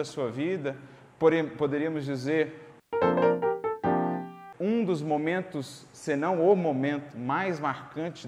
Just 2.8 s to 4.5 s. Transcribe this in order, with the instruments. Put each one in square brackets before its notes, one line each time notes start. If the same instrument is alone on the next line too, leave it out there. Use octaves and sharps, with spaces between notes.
[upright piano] A#4
C3 F3 A#3 D4 A4 C5
C5
A#4 D5
G4 A#4
A4
C3 F3 A#3 D4 G4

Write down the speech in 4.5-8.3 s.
um dos momentos, se não o momento mais marcante